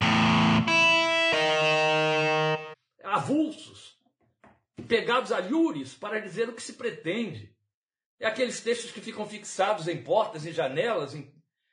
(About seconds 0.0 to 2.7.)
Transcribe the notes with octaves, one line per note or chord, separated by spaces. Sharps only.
E2 A2
E4
A#4 D#5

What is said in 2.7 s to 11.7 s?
avulsos, pegados a lures para dizer o que se pretende. É aqueles textos que ficam fixados em portas, em janelas, em...